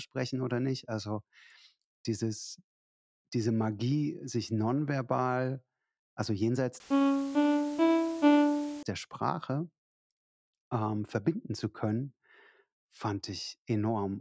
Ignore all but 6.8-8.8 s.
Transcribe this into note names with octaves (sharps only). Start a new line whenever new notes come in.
C#4
D4
E4
D4